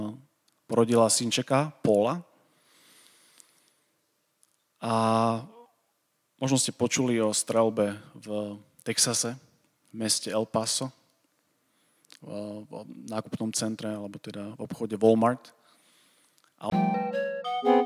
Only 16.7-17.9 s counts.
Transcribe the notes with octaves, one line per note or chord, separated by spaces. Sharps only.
F3 G3 A3 G5
B4
C#5
F#5 D#6 G7
B3 C4 G#4 F#5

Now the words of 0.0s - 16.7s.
porodila synčeka Paula. A možno ste počuli o strelbe v Texase, v meste El Paso, v nákupnom centre, alebo teda v obchode Walmart. A